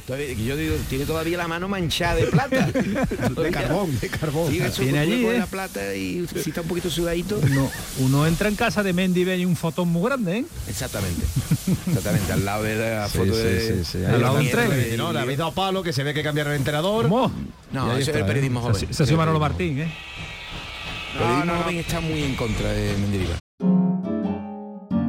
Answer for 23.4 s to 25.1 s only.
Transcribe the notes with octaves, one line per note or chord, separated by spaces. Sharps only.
D#3 E3 F#3 C4 F4 G#4
A3 D4 E4 G#4
G#3 C#5 G5 A5
D3 A#3 C#4 D4 F4